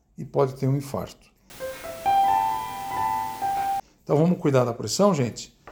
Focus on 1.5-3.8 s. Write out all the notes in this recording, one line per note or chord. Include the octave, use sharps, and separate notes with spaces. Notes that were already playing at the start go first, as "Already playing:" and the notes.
C5
E5
G5
B5
A5
B5
B5
A5
G5
G5